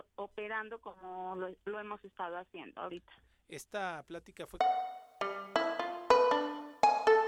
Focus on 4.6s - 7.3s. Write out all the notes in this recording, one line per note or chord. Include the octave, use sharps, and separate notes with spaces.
F#5
G3
E4
F4
B4
D4
G#5
A4